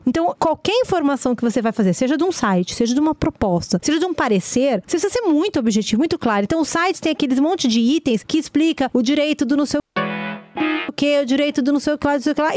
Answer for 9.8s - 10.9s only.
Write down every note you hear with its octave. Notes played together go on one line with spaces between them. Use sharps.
E2 C#3 E3 G#3 F#4 B4 C#5 D5
F#2 D#4 F4 G#5 D#6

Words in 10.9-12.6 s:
o que, o direito do não sei o que lá, não sei o que lá,